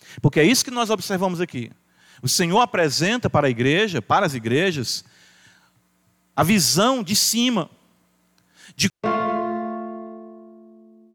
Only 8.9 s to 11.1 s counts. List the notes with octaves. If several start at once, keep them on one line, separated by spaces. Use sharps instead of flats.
A3 F4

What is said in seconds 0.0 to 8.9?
Porque é isso que nós observamos aqui. O Senhor apresenta para a igreja, para as igrejas, a visão de cima, de